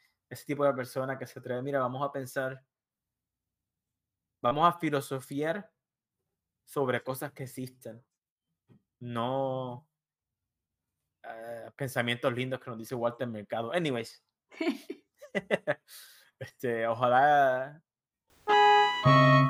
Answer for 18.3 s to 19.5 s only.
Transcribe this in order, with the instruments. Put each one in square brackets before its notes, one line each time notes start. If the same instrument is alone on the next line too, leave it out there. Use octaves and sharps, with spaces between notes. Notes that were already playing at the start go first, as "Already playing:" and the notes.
[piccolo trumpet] G#4 [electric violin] B5
[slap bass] C#3 C4 [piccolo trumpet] D#5 [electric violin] E5 C#6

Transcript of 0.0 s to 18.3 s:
ese tipo de persona que se atreve, mira, vamos a pensar, vamos a filosofiar sobre cosas que existen, no eh, pensamientos lindos que nos dice Walter Mercado. Anyways, este, ojalá